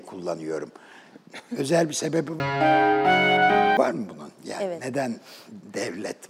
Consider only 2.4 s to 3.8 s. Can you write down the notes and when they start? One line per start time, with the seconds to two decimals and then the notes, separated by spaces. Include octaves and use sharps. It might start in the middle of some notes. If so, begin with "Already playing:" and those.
Already playing: C#3
2.60 D#4 G5
3.05 F#3 F#5
3.41 F#5
3.49 G#3 G5